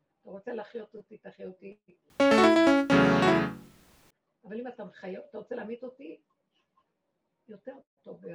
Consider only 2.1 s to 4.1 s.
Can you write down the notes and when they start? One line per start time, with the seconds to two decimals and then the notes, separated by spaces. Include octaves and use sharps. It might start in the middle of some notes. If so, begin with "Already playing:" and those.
2.20 C#4 C#5
2.31 A3 A4
2.38 F#4
2.44 E4
2.56 E4
2.67 C#4
2.90 E2 C#3 F#3 A3 C#4
3.22 F#4
3.28 E4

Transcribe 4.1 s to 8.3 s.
אבל אם אתה מחיה, אתה רוצה להמית אותי, יותר טוב